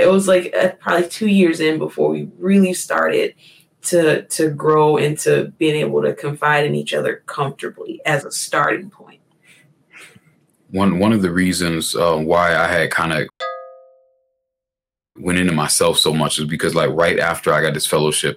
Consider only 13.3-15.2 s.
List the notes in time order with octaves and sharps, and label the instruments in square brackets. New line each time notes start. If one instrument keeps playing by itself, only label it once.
[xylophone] C5 E5 F5 D#6 G#6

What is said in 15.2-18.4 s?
went into myself so much is because like right after I got disfellowship,